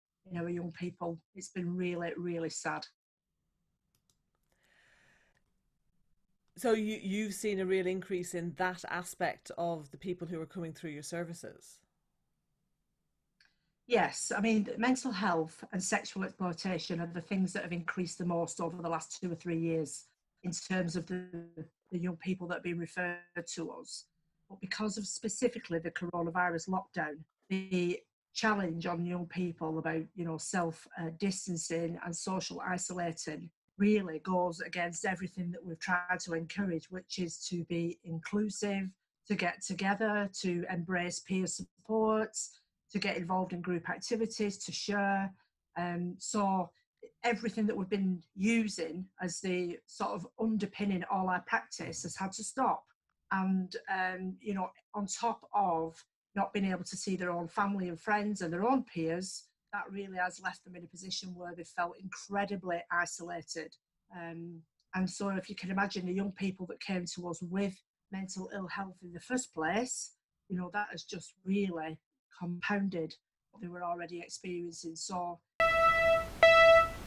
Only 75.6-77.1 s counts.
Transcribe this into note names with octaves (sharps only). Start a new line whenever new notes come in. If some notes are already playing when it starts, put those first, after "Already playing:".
Already playing: E5
E5